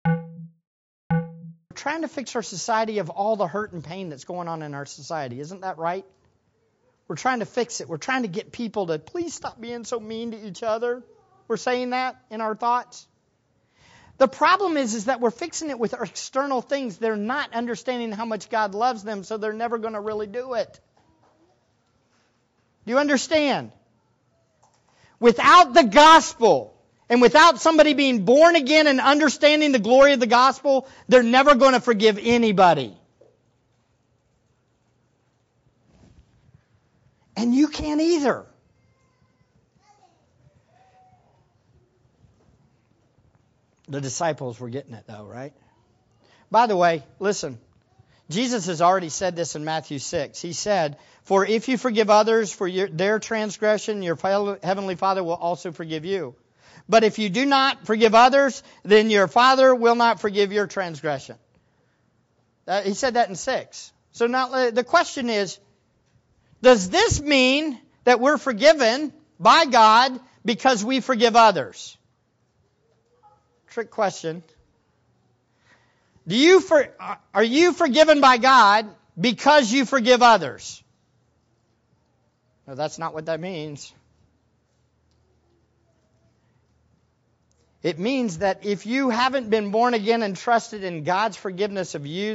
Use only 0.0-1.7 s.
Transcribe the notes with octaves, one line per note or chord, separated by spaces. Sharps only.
E3
E3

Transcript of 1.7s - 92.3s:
trying to fix our society of all the hurt and pain that's going on in our society. Isn't that right? We're trying to fix it. We're trying to get people to please stop being so mean to each other. We're saying that in our thoughts. The problem is, is that we're fixing it with our external things. They're not understanding how much God loves them, so they're never going to really do it. Do you understand? Without the gospel, and without somebody being born again and understanding the glory of the gospel, they're never going to forgive anybody. And you can't either. The disciples were getting it though, right? By the way, listen. Jesus has already said this in Matthew 6. He said, For if you forgive others for your, their transgression, your heavenly Father will also forgive you. But if you do not forgive others, then your Father will not forgive your transgression. Uh, he said that in 6. So now uh, the question is, does this mean that we're forgiven by God because we forgive others? Trick question. Do you for, are you forgiven by God because you forgive others? No, that's not what that means. It means that if you haven't been born again and trusted in God's forgiveness of you,